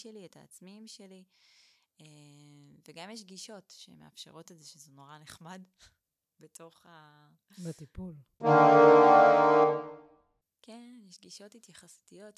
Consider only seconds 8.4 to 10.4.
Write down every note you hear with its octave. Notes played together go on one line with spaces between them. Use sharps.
D3 D#3 A#3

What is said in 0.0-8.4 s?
שלי, את העצמיים שלי, אה, וגם יש גישות שמאפשרות את זה, שזה נורא נחמד בתוך ה... בטיפול.